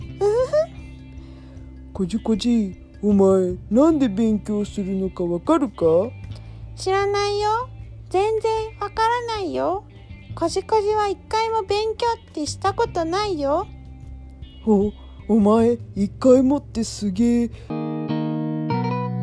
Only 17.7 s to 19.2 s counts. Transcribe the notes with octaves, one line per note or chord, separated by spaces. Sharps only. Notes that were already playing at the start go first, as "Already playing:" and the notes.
Already playing: D#3 A#3 D#4 G#4
D#3 A#3 D#4
B2 F#3 B3 A#4
A#4
B4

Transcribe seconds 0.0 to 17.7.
うふふ。こじこじお前なんで勉強するのかわかるか？知らないよ。全然わからないよ。こじこじは一回も勉強ってしたことないよ。おお前一回もってすげえ。